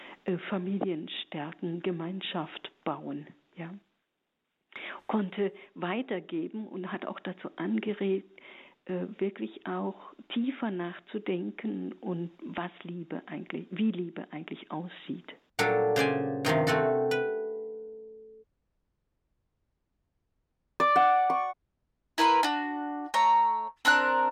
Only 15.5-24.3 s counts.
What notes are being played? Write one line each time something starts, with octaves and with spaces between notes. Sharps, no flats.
A#2 F#3 G3 D4 A4
C#3 C5 D5 G#5
G2 C3 D#3 F3
A3 C4 F#4 A4
B4
D5
F#5
C#6
E4 A#4 B4 C6
D4 F#4
A3 C#5 A#5
C4 D4 A#4 F#6